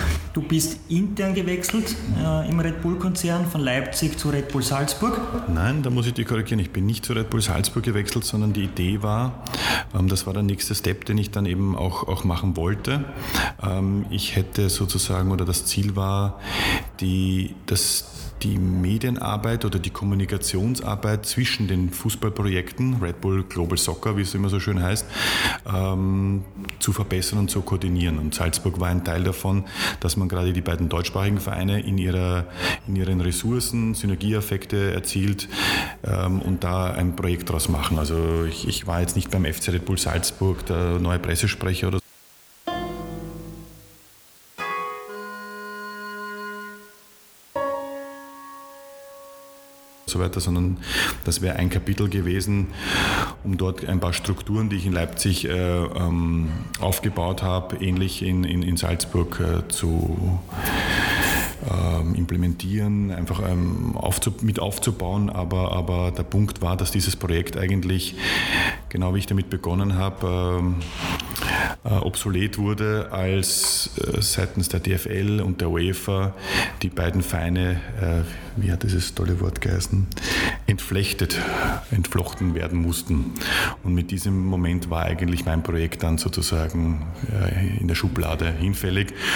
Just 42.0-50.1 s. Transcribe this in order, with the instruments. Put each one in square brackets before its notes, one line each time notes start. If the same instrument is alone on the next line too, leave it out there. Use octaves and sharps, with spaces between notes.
[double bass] G#1 E3 [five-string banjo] F4
[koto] F#4 G#4 B4
[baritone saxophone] G#3
[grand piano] C#4 C#5 A#5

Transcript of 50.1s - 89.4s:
so weiter, sondern das wäre ein Kapitel gewesen, um dort ein paar Strukturen, die ich in Leipzig äh, ähm, aufgebaut habe, ähnlich in, in, in Salzburg äh, zu ähm, implementieren, einfach ähm, aufzu, mit aufzubauen. Aber, aber der Punkt war, dass dieses Projekt eigentlich, genau wie ich damit begonnen habe, ähm, äh, obsolet wurde, als äh, seitens der DFL und der UEFA die beiden Feine, äh, wie hat dieses tolle Wort geheißen, entflechtet, entflochten werden mussten. Und mit diesem Moment war eigentlich mein Projekt dann sozusagen äh, in der Schublade hinfällig